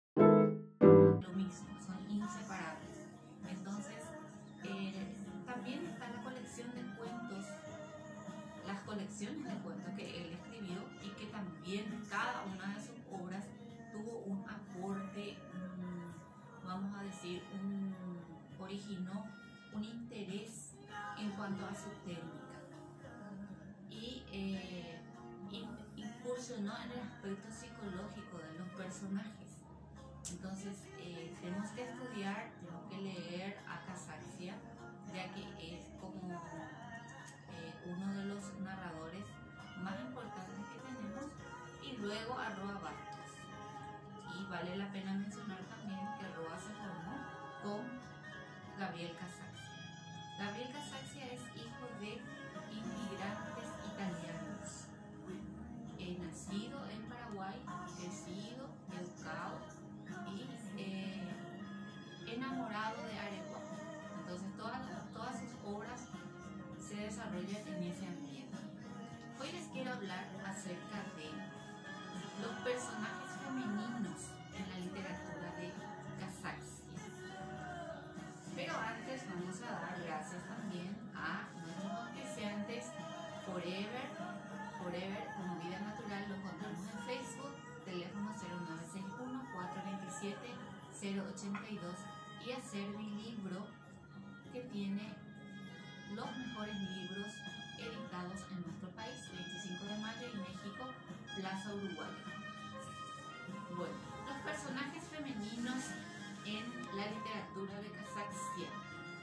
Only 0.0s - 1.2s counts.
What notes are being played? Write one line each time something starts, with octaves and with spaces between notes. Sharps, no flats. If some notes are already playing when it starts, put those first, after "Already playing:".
D#3 G#3 B3 E4 A4
G#2 E3 G3 B3 D4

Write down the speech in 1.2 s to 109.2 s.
lo mismo, son inseparables. Entonces, eh, también está la colección de cuentos, las colecciones de cuentos que él escribió y que también cada una de sus obras tuvo un aporte, vamos a decir, un, originó un interés en cuanto a su técnica y eh, incursionó en el aspecto psicológico de los personajes. Entonces, eh, tenemos que estudiar, tenemos que leer a Casaxia ya que es como eh, uno de los narradores más importantes que tenemos, y luego a Roa Bastos. Y vale la pena mencionar también que Roa se formó con Gabriel Casaxia. Gabriel Casaxia es hijo de inmigrantes italianos, nacido en Paraguay, crecido, educado y eh, enamorado de Arequipa. Entonces todas, todas sus obras se desarrollan en ese ambiente. Hoy les quiero hablar acerca de los personajes femeninos en la literatura de Casaxia. antes vamos a dar gracias también a nuestros auspiciantes Forever, Forever como vida natural, lo encontramos en Facebook, teléfono 0961 427 082 y hacer mi libro que tiene los mejores libros editados en nuestro país, 25 de mayo y México, Plaza Uruguay. Bueno, los personajes femeninos en la literatura de Kazakhstan.